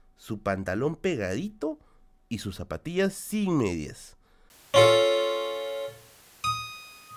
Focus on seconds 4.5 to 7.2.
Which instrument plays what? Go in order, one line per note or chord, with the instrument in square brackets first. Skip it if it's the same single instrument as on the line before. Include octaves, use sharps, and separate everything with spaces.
[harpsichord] C#4 F4 A4
D#6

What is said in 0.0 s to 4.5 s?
su pantalón pegadito y sus zapatillas sin medias.